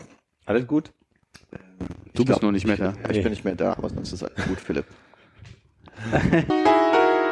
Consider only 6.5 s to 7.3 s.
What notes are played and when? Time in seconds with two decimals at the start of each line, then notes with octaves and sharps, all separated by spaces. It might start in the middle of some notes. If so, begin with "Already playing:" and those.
Already playing: D#4 F#4
6.65 E4 G#4
6.93 F#4 A#4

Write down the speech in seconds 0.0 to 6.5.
Alles gut? Du bist nur nicht mehr da. Ich bin nicht mehr da, aber sonst ist alles gut, Philipp.